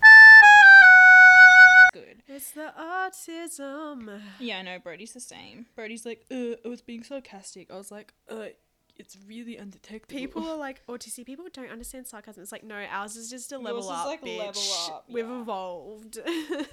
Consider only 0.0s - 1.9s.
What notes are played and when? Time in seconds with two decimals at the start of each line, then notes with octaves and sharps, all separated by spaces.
0.04 A5
0.42 G#5
0.62 G5
0.82 F#5